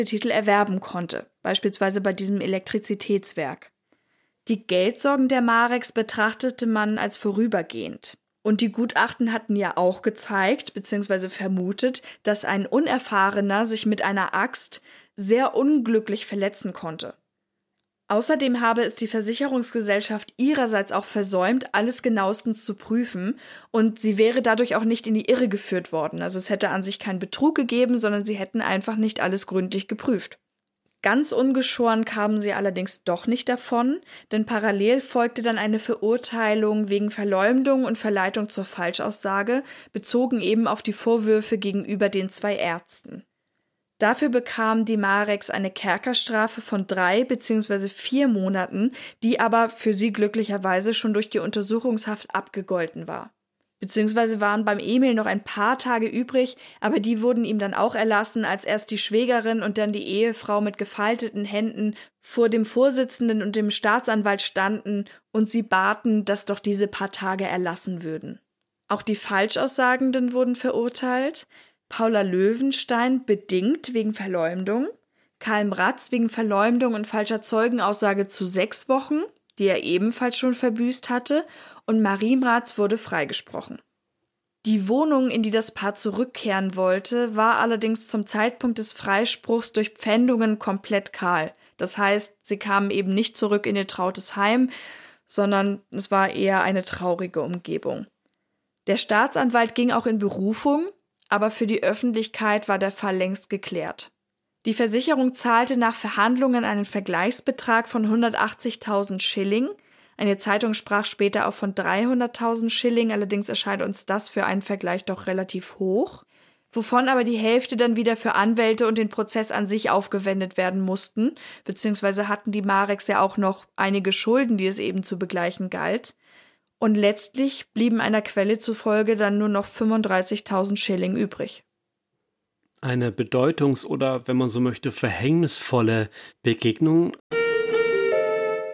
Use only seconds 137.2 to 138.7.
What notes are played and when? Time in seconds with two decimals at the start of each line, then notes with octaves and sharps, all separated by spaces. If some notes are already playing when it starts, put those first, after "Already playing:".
137.33 A#4
137.53 A4
137.72 A4 A#4
137.93 G4
138.12 A4 C5 D#5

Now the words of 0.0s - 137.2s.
Titel erwerben konnte, beispielsweise bei diesem Elektrizitätswerk. Die Geldsorgen der Mareks betrachtete man als vorübergehend. Und die Gutachten hatten ja auch gezeigt bzw. vermutet, dass ein Unerfahrener sich mit einer Axt sehr unglücklich verletzen konnte. Außerdem habe es die Versicherungsgesellschaft ihrerseits auch versäumt, alles genauestens zu prüfen, und sie wäre dadurch auch nicht in die Irre geführt worden. Also es hätte an sich keinen Betrug gegeben, sondern sie hätten einfach nicht alles gründlich geprüft. Ganz ungeschoren kamen sie allerdings doch nicht davon, denn parallel folgte dann eine Verurteilung wegen Verleumdung und Verleitung zur Falschaussage, bezogen eben auf die Vorwürfe gegenüber den zwei Ärzten. Dafür bekam die Marex eine Kerkerstrafe von drei bzw. vier Monaten, die aber für sie glücklicherweise schon durch die Untersuchungshaft abgegolten war beziehungsweise waren beim Emil noch ein paar Tage übrig, aber die wurden ihm dann auch erlassen, als erst die Schwägerin und dann die Ehefrau mit gefalteten Händen vor dem Vorsitzenden und dem Staatsanwalt standen und sie baten, dass doch diese paar Tage erlassen würden. Auch die Falschaussagenden wurden verurteilt, Paula Löwenstein bedingt wegen Verleumdung, Karl Ratz wegen Verleumdung und falscher Zeugenaussage zu sechs Wochen, die er ebenfalls schon verbüßt hatte, und Marienratz wurde freigesprochen. Die Wohnung, in die das Paar zurückkehren wollte, war allerdings zum Zeitpunkt des Freispruchs durch Pfändungen komplett kahl. Das heißt, sie kamen eben nicht zurück in ihr trautes Heim, sondern es war eher eine traurige Umgebung. Der Staatsanwalt ging auch in Berufung, aber für die Öffentlichkeit war der Fall längst geklärt. Die Versicherung zahlte nach Verhandlungen einen Vergleichsbetrag von 180.000 Schilling, eine Zeitung sprach später auch von 300.000 Schilling, allerdings erscheint uns das für einen Vergleich doch relativ hoch, wovon aber die Hälfte dann wieder für Anwälte und den Prozess an sich aufgewendet werden mussten, beziehungsweise hatten die Mareks ja auch noch einige Schulden, die es eben zu begleichen galt. Und letztlich blieben einer Quelle zufolge dann nur noch 35.000 Schilling übrig. Eine bedeutungs- oder, wenn man so möchte, verhängnisvolle Begegnung